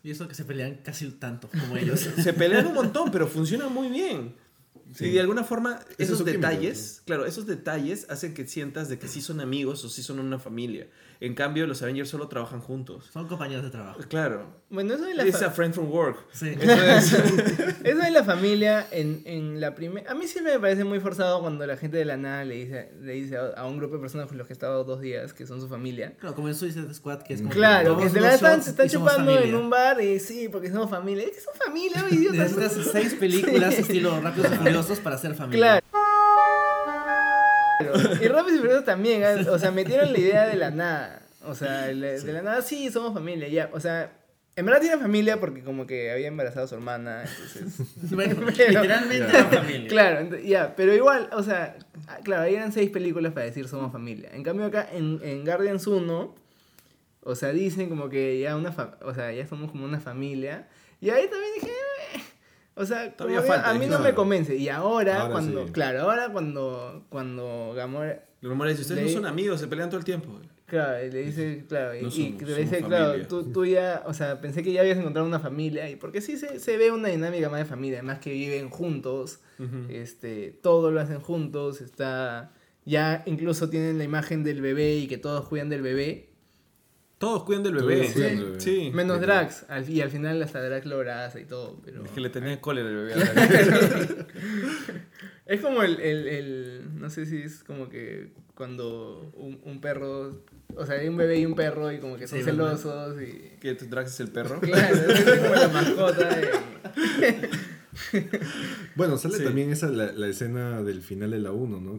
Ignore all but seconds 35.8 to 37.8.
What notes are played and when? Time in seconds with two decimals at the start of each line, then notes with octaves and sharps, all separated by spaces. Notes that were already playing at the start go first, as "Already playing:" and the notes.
35.94 G#4
36.37 D5
36.86 D4
37.08 G#5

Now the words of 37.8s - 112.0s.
Claro, y Rápidos y Furiosos también, ¿ah? o sea, metieron la idea de la nada. O sea, de la nada sí somos familia, ya. O sea, en verdad tiene familia porque como que había embarazado a su hermana, entonces... Bueno, Pero- literalmente la familia. Claro, ya, pero igual, o sea, ah, claro, ahí eran seis películas para decir somos familia. En cambio acá en, en Guardians 1, o sea, dicen como que ya una fa- o sea, ya somos como una familia. Y ahí también dije. O sea, Todavía como que falta, a mí no claro. me convence. Y ahora, Ahora cuando, sí. claro, ahora cuando, cuando Gamora, Los rumores ustedes Leí- no son amigos, se pelean todo el tiempo. claro, y le dice, claro, y, No y somos- que le dice, claro, tú, tú ya, o sea, pensé que ya habías encontrado una familia. Y porque sí se, se ve una dinámica más de familia, además que viven juntos. Ujú. este, todo lo hacen juntos, está, ya incluso tienen la imagen del bebé y que todos cuidan del bebé, Todos cuidan del bebé. Sí, del bebé. sí. menos. Drax, al- y al final hasta Drax lo abraza y todo, pero... Es que le tenía cólera el bebé. Es como el, el, el- no sé si es como que cuando un, un perro, o sea, hay un bebé y un perro y como que son Sí, celosos y... que Drax es el perro. Claro, es como la mascota de... Bueno, sale Sí. también esa la, la escena del final de la 1, ¿no?